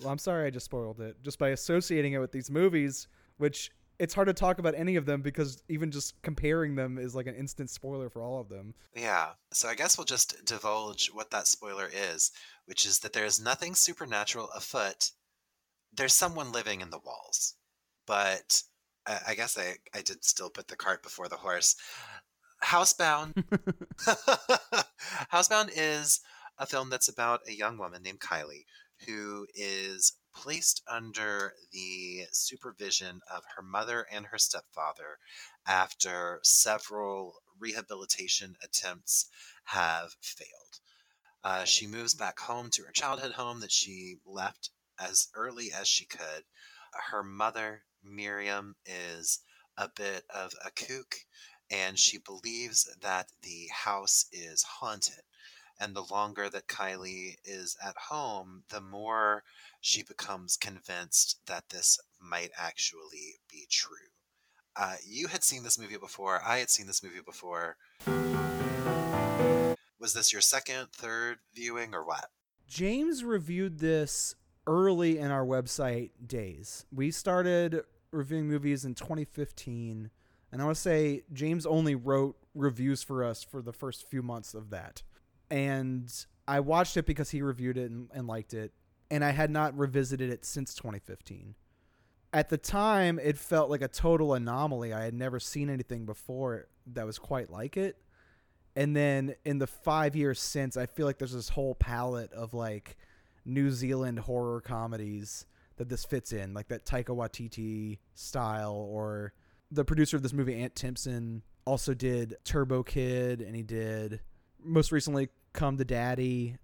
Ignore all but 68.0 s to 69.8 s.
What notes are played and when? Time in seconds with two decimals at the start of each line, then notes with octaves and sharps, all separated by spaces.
68.07 E2 G4
68.33 E2 G4
68.60 C3 G4
68.85 E3 F#4
69.13 A2 D4
69.39 E3 B3